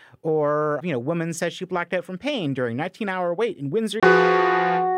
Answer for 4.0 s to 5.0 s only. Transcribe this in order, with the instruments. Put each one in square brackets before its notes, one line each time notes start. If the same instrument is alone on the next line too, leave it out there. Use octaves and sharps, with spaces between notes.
[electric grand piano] F3 G#4 B4 [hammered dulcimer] F#4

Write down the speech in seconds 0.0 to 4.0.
or you know, woman says she blacked out from pain during 19-hour wait in Windsor